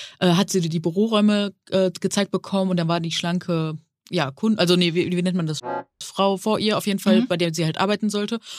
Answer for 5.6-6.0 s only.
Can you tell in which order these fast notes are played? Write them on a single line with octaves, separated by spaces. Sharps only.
B2 F3 C#4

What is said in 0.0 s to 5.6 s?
äh, hat sie die Büroräume äh, gezeigt bekommen und dann war die schlanke ja, Kunde, also nee, wie, wie nennt man das?